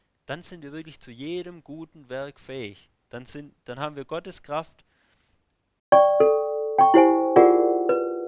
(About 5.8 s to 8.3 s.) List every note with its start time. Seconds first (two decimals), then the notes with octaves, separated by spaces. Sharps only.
5.92 D5 G5 C#6
6.20 A4
6.78 G5 C#6
6.94 E4 G4 C5 G#5
7.36 F4 G4 G#4 A#4 D5 F#5
7.89 B4